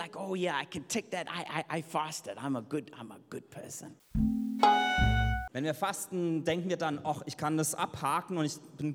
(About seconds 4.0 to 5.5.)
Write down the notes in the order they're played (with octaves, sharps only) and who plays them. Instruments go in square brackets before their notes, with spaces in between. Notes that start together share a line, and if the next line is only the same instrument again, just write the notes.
[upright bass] A3 C4
[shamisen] G#4 [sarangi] F#5
[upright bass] B1 A2